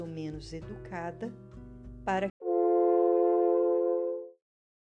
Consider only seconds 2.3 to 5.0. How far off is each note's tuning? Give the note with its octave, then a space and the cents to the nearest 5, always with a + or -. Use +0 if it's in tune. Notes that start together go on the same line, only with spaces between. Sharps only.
F4 +0 A4 -25 C5 -25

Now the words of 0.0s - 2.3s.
ou menos educada para